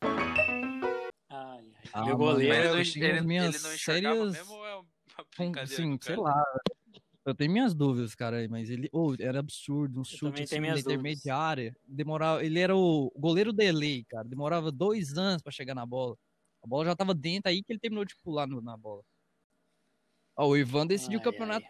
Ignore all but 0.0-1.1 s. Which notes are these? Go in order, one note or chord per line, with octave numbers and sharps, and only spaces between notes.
E2 A3 C#4 E4 C#6
A1 E2 C#6 C#7 D#7 F#7
D#5 E7
B3
C4
F#4 A#4 B4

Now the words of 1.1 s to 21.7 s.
Ai, ai. Ah, meu goleiro, ele, ele, ele, não enxergava sérias... mesmo ou é uma brincadeira? Sim, sei lá. Eu tenho minhas dúvidas, cara, mas ele oh, era absurdo, um chute assim, na intermediária. Demorava, ele era o goleiro delay, cara. Demorava dois anos para chegar na bola. A bola já tava dentro aí que ele terminou de pular no, na bola. Ó, o Ivan decidiu ai, o campeonato ai.